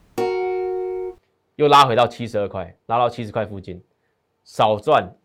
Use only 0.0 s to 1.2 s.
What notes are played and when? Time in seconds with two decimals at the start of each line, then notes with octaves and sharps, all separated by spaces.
0.18 F#4 A#4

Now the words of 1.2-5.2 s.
又拉回到七十二块，拉到七十块附近，少赚